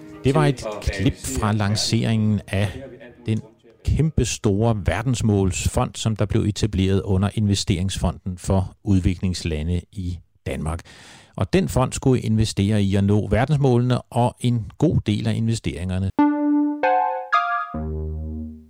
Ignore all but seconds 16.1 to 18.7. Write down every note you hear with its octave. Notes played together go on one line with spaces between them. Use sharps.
D4
C5 F#5 G#5 A5
F5 D6 D#6 F6 G#6
D#2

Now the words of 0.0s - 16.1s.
Det var et klip fra lanceringen af den kæmpe store verdensmålsfond, som der blev etableret under Investeringsfonden for udviklingslande i Danmark. Og den fond skulle investere i at nå verdensmålene, og en god del af investeringerne